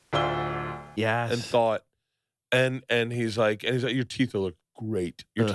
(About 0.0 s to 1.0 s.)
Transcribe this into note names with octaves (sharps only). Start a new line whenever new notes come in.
D1 D2 F4 D5 E6 G7